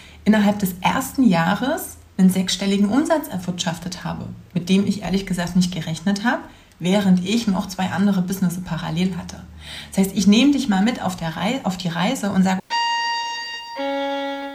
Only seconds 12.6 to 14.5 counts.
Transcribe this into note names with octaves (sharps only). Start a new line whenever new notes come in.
A#5
C#4